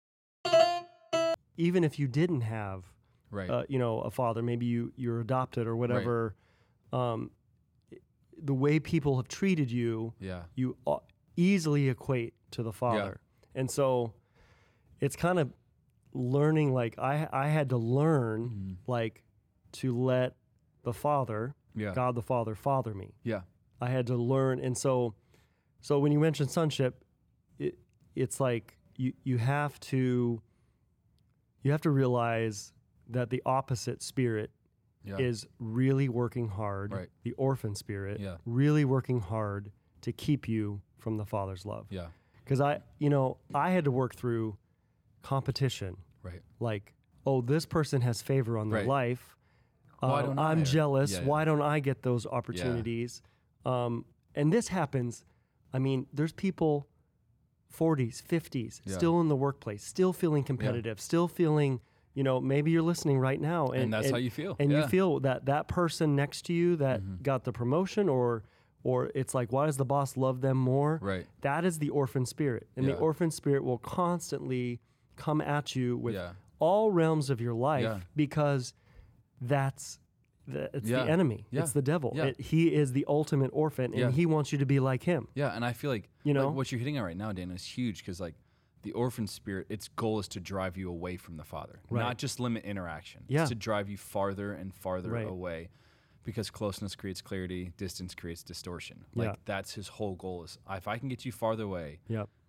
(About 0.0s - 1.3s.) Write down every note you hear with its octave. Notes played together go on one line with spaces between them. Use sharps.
F4
E4
F4
E4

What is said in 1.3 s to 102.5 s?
even if you didn't have Right. uh, you know a father, maybe you you're adopted or whatever. Um, the way people have treated you, yeah. you easily equate to the father, and so it's kind of learning. Like I I had to learn like to let the father, Mm-hmm. Yeah. God the Father, father me. Yeah. I had to learn, and so, so when you mention sonship, it, it's like you you have to you have to realize that the opposite spirit Yeah. is really working hard. Right. The orphan spirit, Yeah. really working hard to keep you from the Father's love. yeah. Because I, you know, I had to work through competition. Right. Like, oh, this person has favor on their Right. life. I? I'm Or- jealous. Yeah. Why don't I get those opportunities? Um, and this happens. I mean, there's people 40s, 50s, Yeah. still in the workplace, still feeling competitive, still feeling, you know, maybe you're listening right now. And, And that's how you feel. And Yeah. you feel that that person next to you that Mm-hmm. got the promotion or or it's like, why does the boss love them more? Right. That is the orphan spirit. And Yeah. the orphan spirit will constantly come at you with Yeah. all realms of your life because that's the, it's the enemy. It's the devil. It, he is the ultimate orphan and he wants you to be like him. Yeah, and I feel like You know? like what you're hitting at right now, Dan, is huge because like the orphan spirit, its goal is to drive you away from the Father, Right. not just limit interaction. Yeah. It's to drive you farther and farther Right. away, because closeness creates clarity, distance creates distortion. Like Yeah. that's his whole goal is if I can get you farther away, Yep.